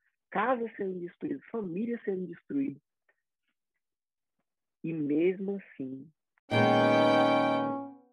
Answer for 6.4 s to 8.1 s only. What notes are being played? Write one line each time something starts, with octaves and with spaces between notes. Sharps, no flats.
A#2 D#3 G#3 B3 C#4 D#4 G5